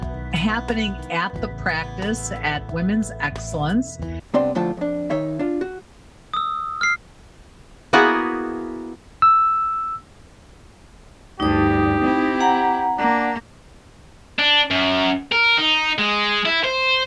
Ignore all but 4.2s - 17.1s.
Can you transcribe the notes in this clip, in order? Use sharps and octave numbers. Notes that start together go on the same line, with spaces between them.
C2 B3 C4 D4 D5 C6
A2 D3 F3 F4 G5 A5
F2 D4
D#3 D#4 C#5 E5
D4 F4
F#4
D#6 E6
F6 C7
A#3 B3 E4 F#4 G#4 A#4
E6
D2 G2 D#4 G4 D#6
C4 E4
F#5 A#5
A#3 D4
D4
F#2
A#4
D#4
G#3
E4
C5